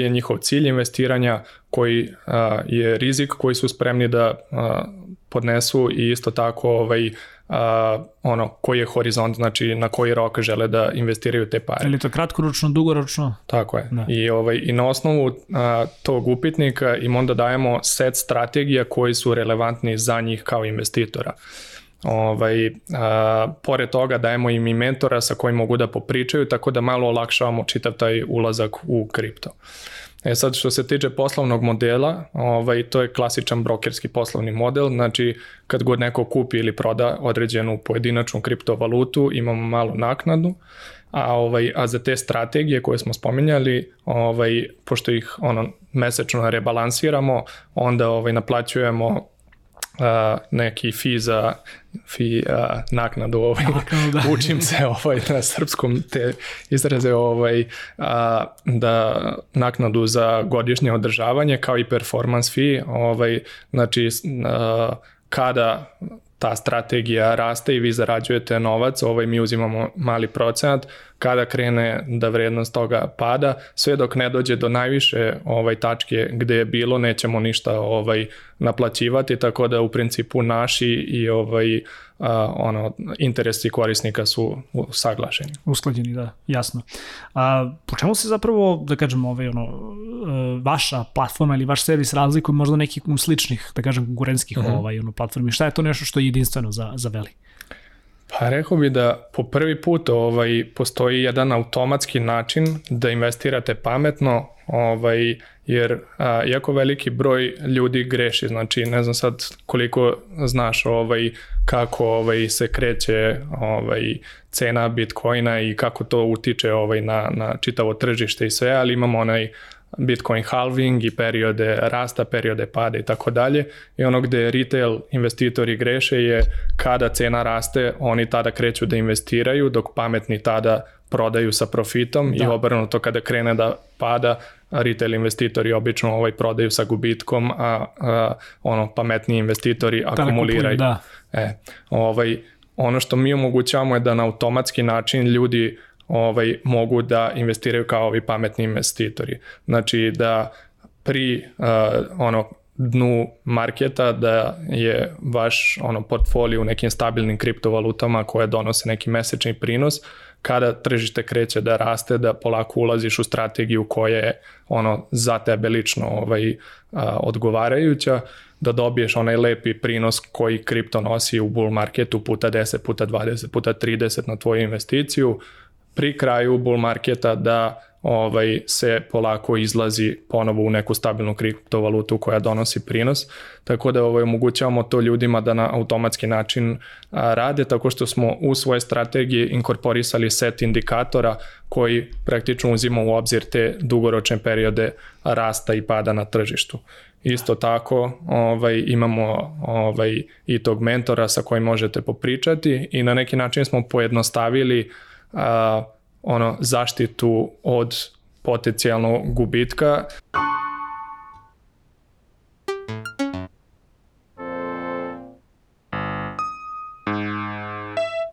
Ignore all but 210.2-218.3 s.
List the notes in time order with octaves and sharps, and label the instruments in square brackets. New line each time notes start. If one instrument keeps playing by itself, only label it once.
[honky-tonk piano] A5 C6 C#6 D#6 F#6
[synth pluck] G4
A2
F6
C#4
F#2
[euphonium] F2 [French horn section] A#2 C4 [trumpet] A4 [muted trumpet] C5
[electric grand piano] G1
D#6
G#2
E5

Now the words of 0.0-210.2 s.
je njihov cilj investiranja, koji uh, je rizik koji su spremni da uh, podnesu i isto tako ovaj uh, ono koji je horizont, znači na koji rok žele da investiraju te pare. Ili to kratkoročno, dugoročno? Tako je. Da. I ovaj i na osnovu uh, tog upitnika im onda dajemo set strategija koji su relevantni za njih kao investitora. Ovaj, a, pored toga dajemo im i mentora sa kojim mogu da popričaju, tako da malo olakšavamo čitav taj ulazak u kripto. E sad što se tiče poslovnog modela, ovaj, to je klasičan brokerski poslovni model, znači kad god neko kupi ili proda određenu pojedinačnu kriptovalutu imamo malu naknadu, a, ovaj, a za te strategije koje smo spominjali, ovaj, pošto ih ono, mesečno rebalansiramo, onda ovaj, naplaćujemo uh, neki fi za fi uh, naknadu ovaj da. učim se ovaj na srpskom te izraze ovaj uh, da naknadu za godišnje održavanje kao i performance fee ovaj znači uh, kada ta strategija raste i vi zarađujete novac, ovaj mi uzimamo mali procenat, kada krene da vrednost toga pada, sve dok ne dođe do najviše ovaj tačke gde je bilo, nećemo ništa ovaj naplaćivati, tako da u principu naši i ovaj a, ono interesi korisnika su saglašeni. Usklađeni, da, jasno. A po čemu se zapravo, da kažem, ovaj ono e, vaša platforma ili vaš servis razlikuje možda nekih sličnih, da kažem, konkurentskih mhm. -huh. ovaj ono platformi? Šta je to nešto što je jedinstveno za za Veli? Pa rekao bi da po prvi put ovaj, postoji jedan automatski način da investirate pametno, ovaj, jer a, jako veliki broj ljudi greši, znači ne znam sad koliko znaš ovaj, kako ovaj, se kreće ovaj, cena bitcoina i kako to utiče ovaj, na, na čitavo tržište i sve, ali imamo onaj Bitcoin halving i periode rasta, periode pada i tako dalje. I ono gde retail investitori greše je kada cena raste, oni tada kreću da investiraju, dok pametni tada prodaju sa profitom da. i obrnuto kada krene da pada, retail investitori obično ovaj prodaju sa gubitkom, a, a ono pametni investitori akumuliraju. Da. E, ovaj, ono što mi omogućavamo je da na automatski način ljudi ovaj, mogu da investiraju kao ovi pametni investitori. Znači da pri uh, ono dnu marketa da je vaš ono portfolio u nekim stabilnim kriptovalutama koje donose neki mesečni prinos, kada tržište kreće da raste, da polako ulaziš u strategiju koja je ono za tebe lično ovaj, a, odgovarajuća, da dobiješ onaj lepi prinos koji kripto nosi u bull marketu puta 10, puta 20, puta 30 na tvoju investiciju, pri kraju bull marketa da ovaj se polako izlazi ponovo u neku stabilnu kriptovalutu koja donosi prinos. Tako da ovaj omogućavamo to ljudima da na automatski način a, rade tako što smo u svoje strategije inkorporisali set indikatora koji praktično uzima u obzir te dugoročne periode rasta i pada na tržištu. Isto tako ovaj, imamo ovaj, i tog mentora sa kojim možete popričati i na neki način smo pojednostavili a, ono zaštitu od potencijalnog gubitka,